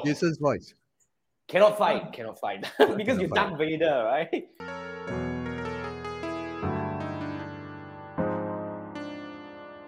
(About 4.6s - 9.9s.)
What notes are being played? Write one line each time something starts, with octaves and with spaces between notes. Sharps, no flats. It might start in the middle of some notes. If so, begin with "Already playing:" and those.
Already playing: F2 A4 A#4
C#5
E2 B2 F#3 C#5
A#4
A#4
A4
G#4
G#4
E4
G2 D3 F#3 A3
D#4
D4
D4
G#2 F3 G#3 C4 D#4
D4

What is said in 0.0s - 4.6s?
or Jason's voice? Cannot fight. Cannot fight because Cannot you're fight. Darth Vader, right?